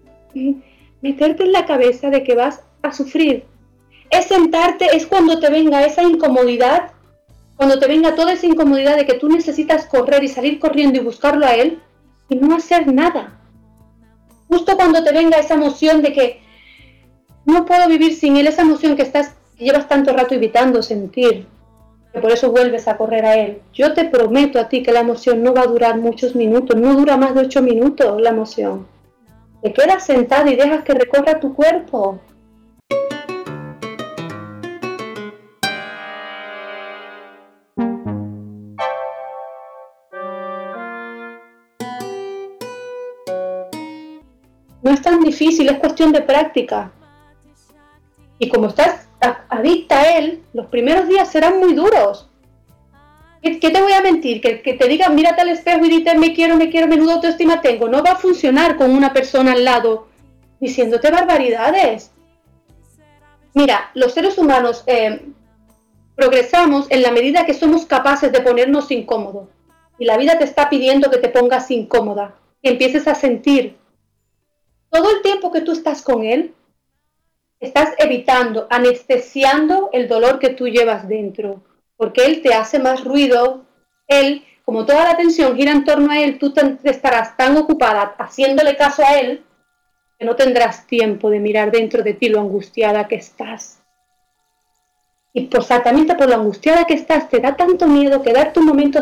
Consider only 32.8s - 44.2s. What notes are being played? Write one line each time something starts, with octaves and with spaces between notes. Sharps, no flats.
C#5
D4
F#4
D2
A3
D#5
E3
G#2
F4
F#4
A3
G#3
G2 G3 G#3 G5
G3 A#3
G#2
C5 D5 E5 G5 A5 C#6
F#3 G3 G4 D5
A#3 F4
B3
G4
B4
F#3
D#4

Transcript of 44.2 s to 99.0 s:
No es tan difícil, es cuestión de práctica. Y como estás adicta a él, los primeros días serán muy duros. ¿Qué, te voy a mentir? Que, que, te digan, mírate al espejo y dite, me quiero, me quiero, menudo autoestima tengo. No va a funcionar con una persona al lado diciéndote barbaridades. Mira, los seres humanos eh, progresamos en la medida que somos capaces de ponernos incómodos. Y la vida te está pidiendo que te pongas incómoda, que empieces a sentir. Todo el tiempo que tú estás con él, estás evitando, anestesiando el dolor que tú llevas dentro, porque él te hace más ruido, él, como toda la atención gira en torno a él, tú estarás tan ocupada haciéndole caso a él no tendrás tiempo de mirar dentro de ti lo angustiada que estás. Y por, exactamente por lo angustiada que estás, te da tanto miedo quedarte un momento